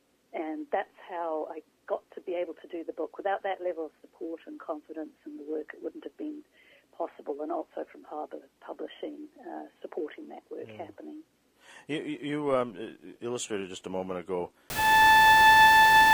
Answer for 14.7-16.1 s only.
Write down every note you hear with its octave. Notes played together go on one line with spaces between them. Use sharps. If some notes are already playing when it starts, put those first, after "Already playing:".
A5